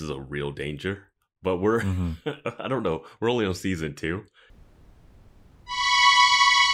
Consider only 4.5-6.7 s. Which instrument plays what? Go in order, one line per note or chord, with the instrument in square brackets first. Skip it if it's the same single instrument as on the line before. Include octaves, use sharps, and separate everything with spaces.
[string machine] B5 C#6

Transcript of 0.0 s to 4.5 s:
is a real danger. But we're, Mhm. I don't know, we're only on season two,